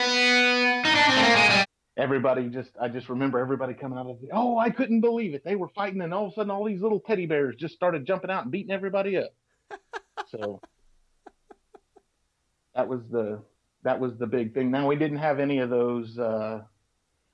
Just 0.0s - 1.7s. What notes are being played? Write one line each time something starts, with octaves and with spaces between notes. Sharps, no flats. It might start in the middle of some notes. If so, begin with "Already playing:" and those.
Already playing: B3
D#4
D4
C4
A3
A#3
G#3
G3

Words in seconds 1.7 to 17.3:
Everybody just, I just remember everybody coming out of the, oh, I couldn't believe it. They were fighting and all of a sudden all these little teddy bears just started jumping out and beating everybody up. so that was the, that was the big thing. Now we didn't have any of those, uh,